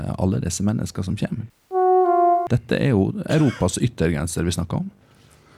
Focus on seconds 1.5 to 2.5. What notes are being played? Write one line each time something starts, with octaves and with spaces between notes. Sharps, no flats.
F#4
F4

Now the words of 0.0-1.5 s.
alle disse menneskene som kommer.